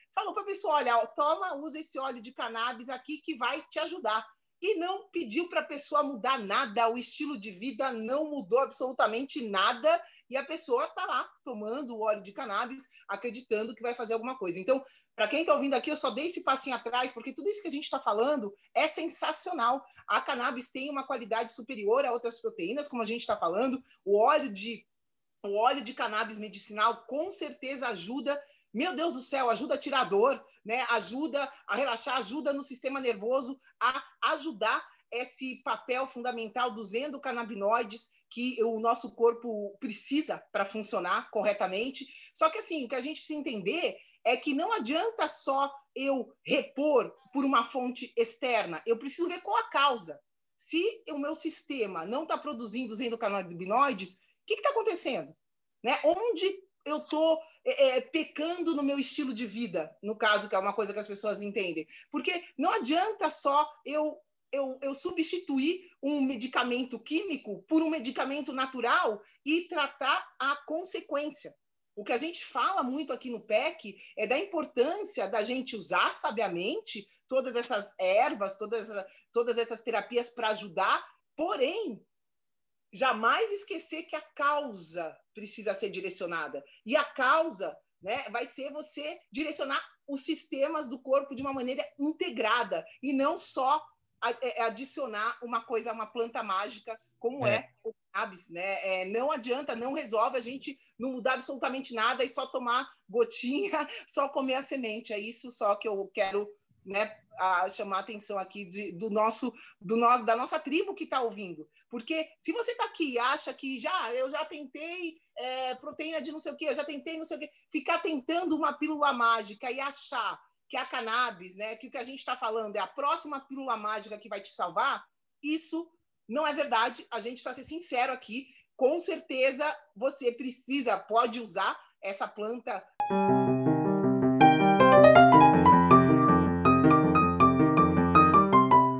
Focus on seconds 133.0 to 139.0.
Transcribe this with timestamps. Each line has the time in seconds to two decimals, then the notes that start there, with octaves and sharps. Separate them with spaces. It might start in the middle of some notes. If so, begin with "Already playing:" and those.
Already playing: G#5
133.10 G3
133.28 C3
133.47 C3
133.66 D#3
133.85 G3
134.03 C3
134.22 C3
134.40 D#3 G5
134.60 G3
134.79 C3 C5
134.92 C3 D5
135.04 D#5
135.15 C3 F5
135.32 D#3 B5
135.41 G#5
135.53 F2
135.66 B5
135.72 F2
135.90 C3 D6
136.09 D#3
136.28 F2
136.46 F2
136.65 C3 D#6
136.84 D#3
136.90 D6
137.03 F2
137.15 D#6
137.22 F2
137.40 C3 D6
137.59 D#3
137.77 F2 D6
137.97 F2
138.15 D#3 D#6
138.34 G3 D6
138.52 C3 C6
138.71 C3 B5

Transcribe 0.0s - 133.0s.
Falou para a pessoa: olha, toma, usa esse óleo de cannabis aqui que vai te ajudar e não pediu para a pessoa mudar nada, o estilo de vida não mudou absolutamente nada, e a pessoa está lá tomando o óleo de cannabis, acreditando que vai fazer alguma coisa. Então, para quem está ouvindo aqui, eu só dei esse passinho atrás, porque tudo isso que a gente está falando é sensacional. A cannabis tem uma qualidade superior a outras proteínas, como a gente está falando. O óleo de o óleo de cannabis medicinal com certeza ajuda meu Deus do céu, ajuda a tirar dor, né? ajuda a relaxar, ajuda no sistema nervoso a ajudar esse papel fundamental dos endocannabinoides que o nosso corpo precisa para funcionar corretamente. Só que assim, o que a gente precisa entender é que não adianta só eu repor por uma fonte externa, eu preciso ver qual a causa. Se o meu sistema não está produzindo os endocannabinoides, o que está acontecendo? Né? Onde eu estou é, é, pecando no meu estilo de vida, no caso, que é uma coisa que as pessoas entendem. Porque não adianta só eu, eu, eu substituir um medicamento químico por um medicamento natural e tratar a consequência. O que a gente fala muito aqui no PEC é da importância da gente usar sabiamente todas essas ervas, todas, todas essas terapias para ajudar, porém, jamais esquecer que a causa precisa ser direcionada. E a causa né, vai ser você direcionar os sistemas do corpo de uma maneira integrada e não só é, adicionar uma coisa, uma planta mágica como é, é o cannabis, né? É, não adianta, não resolve a gente não mudar absolutamente nada e só tomar gotinha, só comer a semente. É isso só que eu quero né, a chamar a atenção aqui de, do nosso, do nosso, da nossa tribo que está ouvindo. Porque se você está aqui e acha que já eu já tentei é, proteína de não sei o quê, eu já tentei não sei o quê, ficar tentando uma pílula mágica e achar que a cannabis, né, que o que a gente está falando é a próxima pílula mágica que vai te salvar, isso não é verdade. A gente precisa ser sincero aqui. Com certeza você precisa, pode usar essa planta